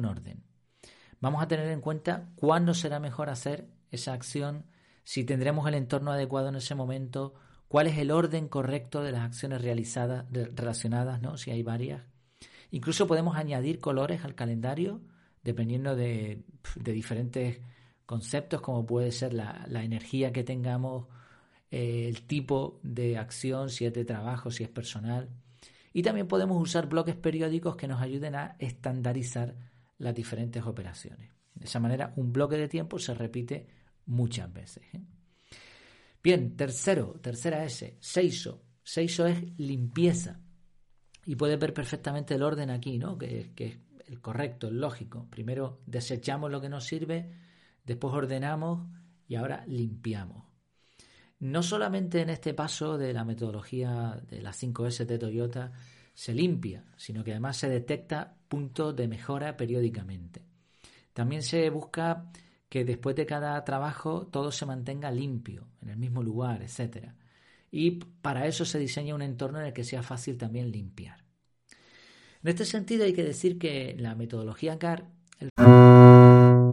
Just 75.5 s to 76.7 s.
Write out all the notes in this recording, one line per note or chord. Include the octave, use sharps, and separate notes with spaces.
B2